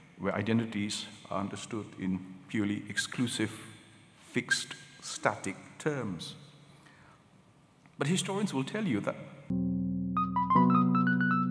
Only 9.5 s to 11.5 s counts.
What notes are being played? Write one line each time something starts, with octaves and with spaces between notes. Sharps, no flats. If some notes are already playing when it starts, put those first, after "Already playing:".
Already playing: E2 B2 F#3 C4
D#6
B5
C6
C3 F#3 B3 B5
E6
D#6
E6
F#6
F#6
E6